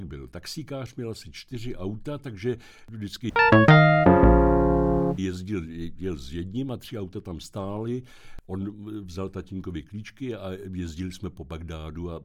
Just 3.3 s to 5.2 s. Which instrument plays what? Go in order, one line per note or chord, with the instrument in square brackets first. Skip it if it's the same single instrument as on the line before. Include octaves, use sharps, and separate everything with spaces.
[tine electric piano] A#4 A5
[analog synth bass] A2 [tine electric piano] C#5
[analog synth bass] D#3 [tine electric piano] D#5 F5
[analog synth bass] F#2 [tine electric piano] C#3 F3
[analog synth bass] A#1